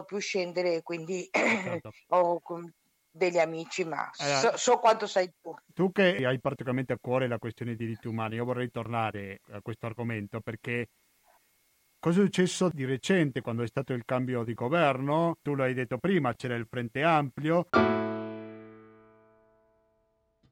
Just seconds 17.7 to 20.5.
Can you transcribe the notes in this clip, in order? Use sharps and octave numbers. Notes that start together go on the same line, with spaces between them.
A2 E4 F#4 D6 F6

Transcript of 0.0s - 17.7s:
più scendere, quindi certo. ho degli amici, ma so, so, quanto sai tu. Tu che hai particolarmente a cuore la questione dei diritti umani, io vorrei tornare a questo argomento perché cosa è successo di recente quando è stato il cambio di governo? Tu l'hai detto prima, c'era il Frente Ampio,